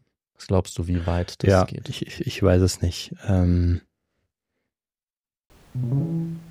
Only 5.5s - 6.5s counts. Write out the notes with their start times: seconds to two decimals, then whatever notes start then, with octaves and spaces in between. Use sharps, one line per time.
5.75 B2
5.83 A#2
5.92 C#3
6.00 E3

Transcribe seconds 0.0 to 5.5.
Was glaubst du, wie weit das ja, geht? ich, ich, weiß es nicht. Ähm,